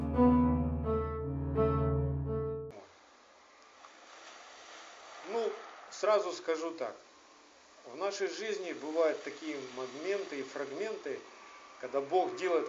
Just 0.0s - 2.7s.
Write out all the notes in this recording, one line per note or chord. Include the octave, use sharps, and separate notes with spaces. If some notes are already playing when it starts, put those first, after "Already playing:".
Already playing: D#2 C#3
B3
A3
D#2 C#3
A3
A3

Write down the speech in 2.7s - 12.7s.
мой. Ну, сразу скажу так. В нашей жизни бывают такие моменты и фрагменты, когда Бог делает